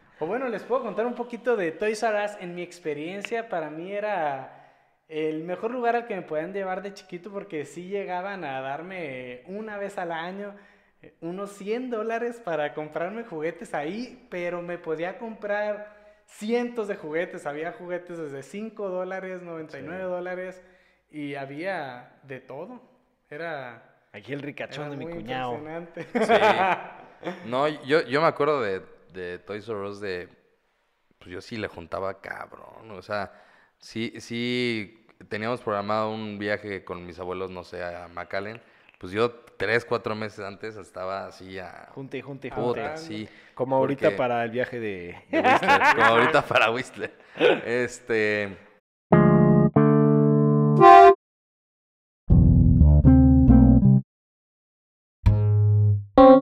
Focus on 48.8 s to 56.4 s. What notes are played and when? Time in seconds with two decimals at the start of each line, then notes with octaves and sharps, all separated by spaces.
49.12 D2 F3 G#3
49.76 D3 A3
50.79 F4 G4
52.30 F#1 B1 E2
52.81 D2
53.04 D2 C3 G3 C4
53.48 B1 A3 A#3 C4
53.82 C3 G3
55.26 G#2
56.18 D#3 C4 C#4